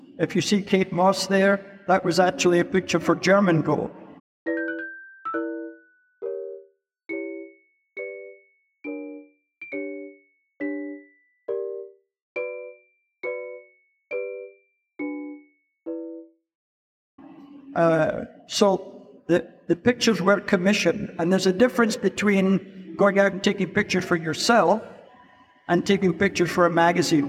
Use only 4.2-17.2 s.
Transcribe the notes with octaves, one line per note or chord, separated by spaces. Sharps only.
E4 B4 D5 A#6
G6
F#6
G6
E6
E4 A#4 D5 F#6
G4 A#4 C#5
E4 G4 C#5 C#7
G4 B4 D5 C#7
D4 F#4 A#4 C#5 D7
D7
D4 G4 C#5 C#7
D4 G4 C#5 B6
G4 A#4 D5
F#4 B4 D5 D7
F#4 B4 D5 C#7
G4 B4 D5 D7
D4 F#4 B4 C#7
E4 B4 D5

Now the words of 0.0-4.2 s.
If you see Kate Moss there, that was actually a picture for German